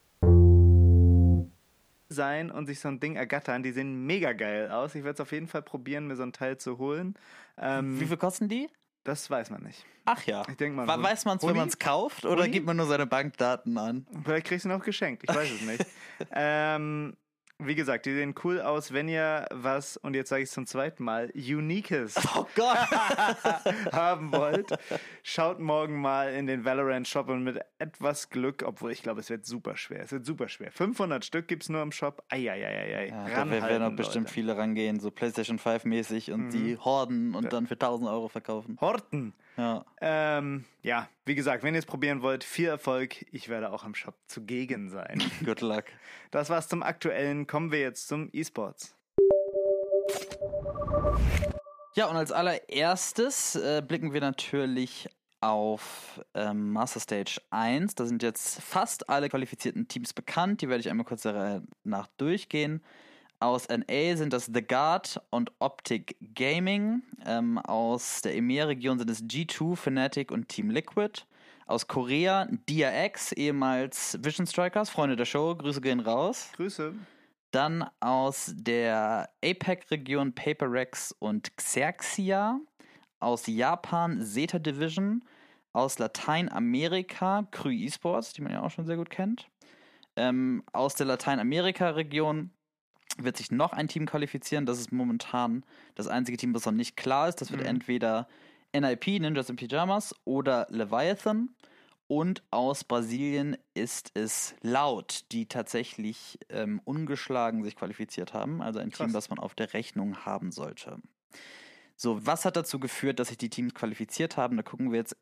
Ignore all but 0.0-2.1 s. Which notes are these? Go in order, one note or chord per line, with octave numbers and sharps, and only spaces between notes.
F2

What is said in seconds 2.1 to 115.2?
sein und sich so ein Ding ergattern. Die sehen mega geil aus. Ich werde es auf jeden Fall probieren, mir so ein Teil zu holen. Ähm, Wie viel kosten die? das weiß man nicht. Ach ja. Ich denk mal, We- Weiß man es, wenn man es kauft oder Huni? gibt man nur seine Bankdaten an? Vielleicht kriegst du noch geschenkt, ich weiß es nicht. ähm, wie gesagt, die sehen cool aus, wenn ihr was, und jetzt sage ich es zum zweiten Mal, Uniques Oh haben wollt. Schaut morgen mal in den Valorant Shop und mit etwas Glück, obwohl ich glaube, es wird super schwer. Es wird super schwer. 500 Stück gibt's nur im Shop. Eieieiei. Ja, da werden noch bestimmt viele rangehen, so PlayStation 5 mäßig und die horden und dann für 1000 Euro verkaufen. Horten. Ja. Ähm, ja, wie gesagt, wenn ihr es probieren wollt, viel Erfolg. Ich werde auch im Shop zugegen sein. Good luck. Das war's zum Aktuellen. Kommen wir jetzt zum E-Sports. Ja, und als allererstes äh, blicken wir natürlich auf ähm, Master Stage 1. Da sind jetzt fast alle qualifizierten Teams bekannt. Die werde ich einmal kurz Reihe nach durchgehen. Aus NA sind das The Guard und Optic Gaming. Ähm, aus der EMEA-Region sind es G2, Fnatic und Team Liquid. Aus Korea DRX, ehemals Vision Strikers, Freunde der Show, Grüße gehen raus. Grüße. Dann aus der APEC-Region PaperRex und Xerxia. Aus Japan Zeta Division. Aus Lateinamerika Krü Esports, die man ja auch schon sehr gut kennt. Ähm, aus der Lateinamerika-Region wird sich noch ein Team qualifizieren. Das ist momentan das einzige Team, was noch nicht klar ist. Das wird entweder NIP, Ninjas in Pyjamas, oder Leviathan. Und aus Brasilien ist es Laut, die tatsächlich ähm, ungeschlagen sich qualifiziert haben. Also ein Team, Krass. das man auf der Rechnung haben sollte. So, was hat dazu geführt, dass sich die Teams qualifiziert haben? Da gucken wir jetzt